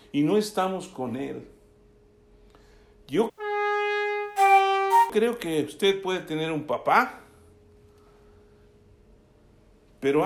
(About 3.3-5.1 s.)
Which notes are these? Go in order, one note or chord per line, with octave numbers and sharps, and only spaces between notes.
G#4
G4 G5
A#5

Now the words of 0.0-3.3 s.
y no estamos con Él, yo